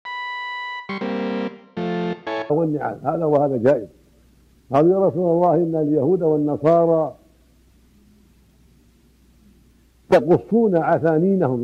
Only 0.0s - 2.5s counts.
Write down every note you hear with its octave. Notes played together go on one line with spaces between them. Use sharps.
B5
G3 C6 C#6
G3 A#3 C4
F3 A3
E4 A4 C#5 G#5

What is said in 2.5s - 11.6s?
والنعال هذا وهذا جائز. قالوا يا رسول الله إن اليهود والنصارى يقصون عثانينهم